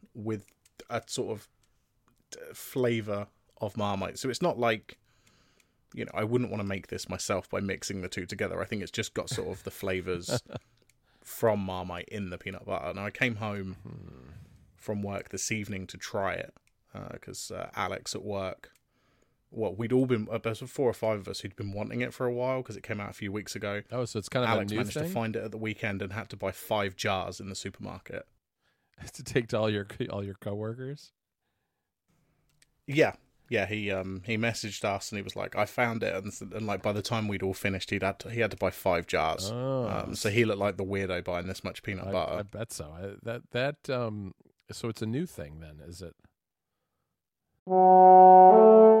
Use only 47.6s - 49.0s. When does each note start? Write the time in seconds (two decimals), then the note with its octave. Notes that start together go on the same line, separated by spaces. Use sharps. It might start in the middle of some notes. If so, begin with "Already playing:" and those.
47.69 F#3
48.51 A3